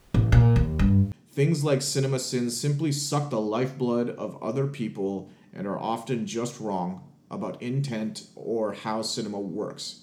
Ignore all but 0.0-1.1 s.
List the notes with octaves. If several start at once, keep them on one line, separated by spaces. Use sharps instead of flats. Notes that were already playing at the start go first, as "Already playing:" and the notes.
A1
A#2
D#2
G2